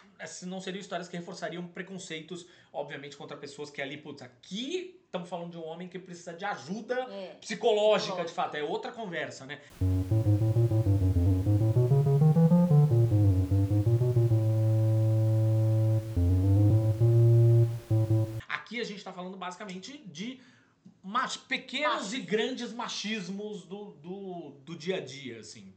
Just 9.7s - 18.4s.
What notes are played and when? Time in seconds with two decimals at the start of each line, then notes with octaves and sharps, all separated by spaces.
9.81 F#2
10.11 A2
10.25 G#2
10.41 A2
10.56 A#2
10.70 A2
10.86 G2
11.01 F#2
11.15 F2
11.26 G2
11.31 F#2
11.46 G#2
11.60 A2
11.76 B2
11.90 C#3
12.06 C#3
12.21 D#3
12.36 E3
12.51 F3
12.70 D3
12.91 A#2
13.11 G#2
13.24 G2
13.31 F#2
13.51 G2
13.70 G#2
13.86 A#2
14.00 B2
14.16 A#2
14.30 A2
16.16 F2
16.29 F#2
16.44 G2
16.57 G#2
16.70 A2
17.00 A#2
17.90 A2
18.10 A2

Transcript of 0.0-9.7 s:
essas não seriam histórias que reforçariam preconceitos, obviamente, contra pessoas que ali, putz, aqui estamos falando de um homem que precisa de ajuda é. psicológica, de fato, é outra conversa, né?